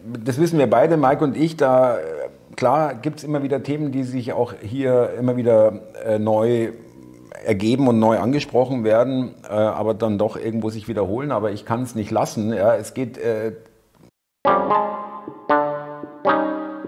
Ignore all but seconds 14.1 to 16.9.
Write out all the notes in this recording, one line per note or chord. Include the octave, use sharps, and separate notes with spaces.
F2 G3 C#4
G#3 A5
D3 D4
G3 C#4 D#4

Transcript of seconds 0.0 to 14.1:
das wissen wir beide, Mike und ich, da klar gibt es immer wieder Themen, die sich auch hier immer wieder neu ergeben und neu angesprochen werden, äh, aber dann doch irgendwo sich wiederholen. Aber ich kann es nicht lassen. Ja. Es geht, äh,